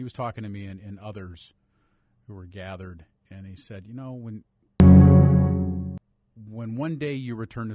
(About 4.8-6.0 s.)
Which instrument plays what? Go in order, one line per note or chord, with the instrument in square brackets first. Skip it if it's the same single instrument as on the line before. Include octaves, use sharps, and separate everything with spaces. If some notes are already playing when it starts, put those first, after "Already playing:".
Already playing: [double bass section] F2 C#3 F#3 C#4